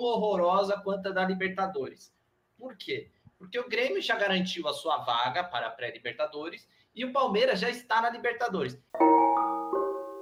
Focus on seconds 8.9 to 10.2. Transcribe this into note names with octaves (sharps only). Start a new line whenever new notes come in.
E5
E4 A#4 C#5 G5
G#5
D#6
G4 C#5